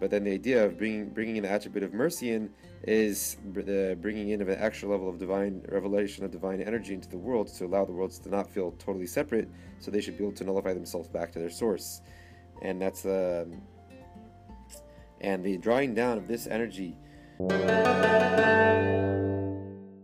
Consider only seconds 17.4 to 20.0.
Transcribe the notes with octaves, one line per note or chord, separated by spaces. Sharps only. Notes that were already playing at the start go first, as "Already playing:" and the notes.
Already playing: F#2
G3
A3
F#2 B3
A3
B3
G2 A3